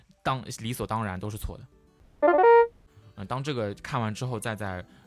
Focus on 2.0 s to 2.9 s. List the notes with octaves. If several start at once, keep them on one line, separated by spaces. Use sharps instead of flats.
D4
F4
D4
F#4
A#4